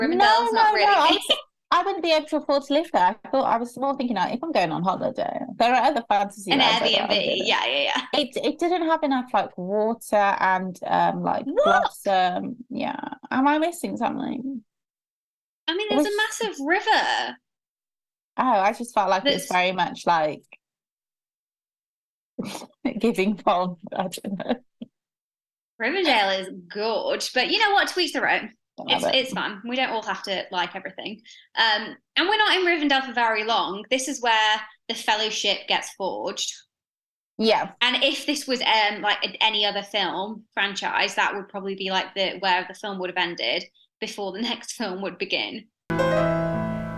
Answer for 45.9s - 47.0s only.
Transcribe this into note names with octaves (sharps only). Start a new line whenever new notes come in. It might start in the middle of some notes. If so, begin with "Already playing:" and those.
Already playing: A2 E3 F#4 B4
C5
D#5
E3 E5
A2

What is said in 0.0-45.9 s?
Rivendell's no, not no. really. I, me." was- I wouldn't be able to afford to live there. I thought I was more thinking, like, if I'm going on holiday, there are other fantasy An Airbnb, yeah, yeah, yeah. It it didn't have enough like water and um like What? blossom. Yeah, am I missing something? I mean, there's was- a massive river. Oh, I just felt like it's very much like giving Bond. I don't know. Rivendell is good, but you know what? To each their own. It's it. it's fun. We don't all have to like everything. Um, and we're not in Rivendell for very long. This is where the Fellowship gets forged. Yeah, And if this was um like any other film franchise, that would probably be like the where the film would have ended before the next film would begin.